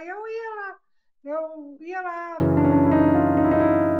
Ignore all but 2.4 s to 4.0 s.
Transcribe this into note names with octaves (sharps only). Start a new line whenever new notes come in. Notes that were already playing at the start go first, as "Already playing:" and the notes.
Already playing: F#2 C#3 E3 C#4
D4
C#4
D4
E4
D#4
F4
D#4
E4
D#4
E4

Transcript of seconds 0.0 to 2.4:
Eu ia lá, eu ia lá